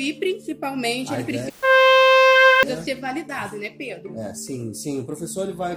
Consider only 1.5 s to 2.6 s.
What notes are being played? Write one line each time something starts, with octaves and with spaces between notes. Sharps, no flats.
C5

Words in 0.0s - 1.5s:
e principalmente A ele precisa